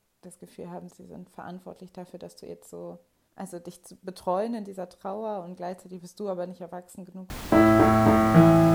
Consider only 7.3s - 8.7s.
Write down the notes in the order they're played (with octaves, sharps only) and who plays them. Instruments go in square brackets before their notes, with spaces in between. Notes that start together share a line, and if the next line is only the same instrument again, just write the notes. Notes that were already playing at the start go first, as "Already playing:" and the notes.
[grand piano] A2 E4
A2
A2
E3